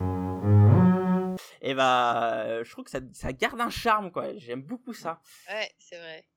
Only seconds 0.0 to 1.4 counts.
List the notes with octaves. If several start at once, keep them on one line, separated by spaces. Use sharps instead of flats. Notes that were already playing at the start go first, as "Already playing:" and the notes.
Already playing: F#2
G#2
F#3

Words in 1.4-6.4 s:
et bah euh, je trouve que ça, ça garde un charme quoi j'aime beaucoup ça Ouais, c'est vrai.